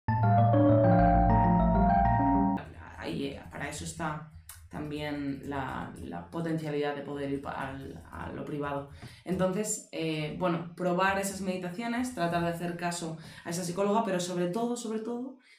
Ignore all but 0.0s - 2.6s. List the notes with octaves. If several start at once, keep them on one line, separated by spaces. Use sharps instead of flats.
A2 A5
G3 F5
A2 D5
D4 C#5
A2 E5
F3 G5
F5
A1 G5
A2
A3 A#5
F3 A#5
A1 E5
G3 F5
A#1 G5
A#2 A#5
C#4
G3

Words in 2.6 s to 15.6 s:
ahí, eh, para eso está también la, potencialidad de poder ir a lo privado. Entonces, eh, bueno, probar esas meditaciones, tratar de hacer caso a esa psicóloga, pero sobre todo, sobre todo,